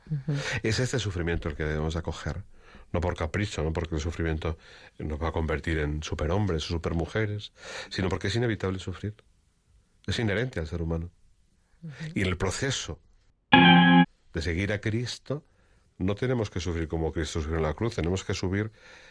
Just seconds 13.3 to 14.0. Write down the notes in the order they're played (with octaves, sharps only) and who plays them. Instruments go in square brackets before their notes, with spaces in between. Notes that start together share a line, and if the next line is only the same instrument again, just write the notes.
[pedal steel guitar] F3 C4 G#5
G5
G#5